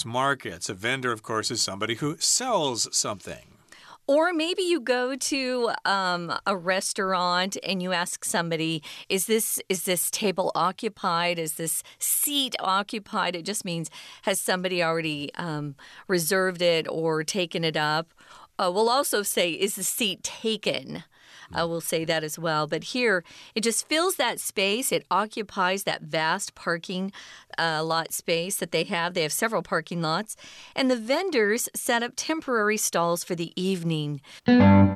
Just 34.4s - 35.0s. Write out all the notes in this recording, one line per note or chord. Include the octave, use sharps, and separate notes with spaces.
B3
G2 D4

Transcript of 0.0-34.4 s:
markets. A vendor, of course, is somebody who sells something. Or maybe you go to um, a restaurant and you ask somebody, "Is this is this table occupied? Is this seat occupied?" It just means has somebody already um, reserved it or taken it up. Uh, we'll also say, "Is the seat taken?" I will say that as well. But here, it just fills that space. It occupies that vast parking uh, lot space that they have. They have several parking lots. And the vendors set up temporary stalls for the evening.